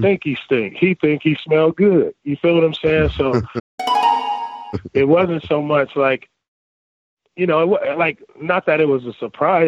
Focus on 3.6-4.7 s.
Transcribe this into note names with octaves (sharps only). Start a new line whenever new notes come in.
F#5
B5
G#5
A#5